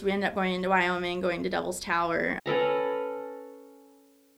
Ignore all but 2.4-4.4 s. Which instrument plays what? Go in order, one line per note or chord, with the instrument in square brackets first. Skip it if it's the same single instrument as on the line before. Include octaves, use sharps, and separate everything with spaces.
[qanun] C#4 A4 B4 A#5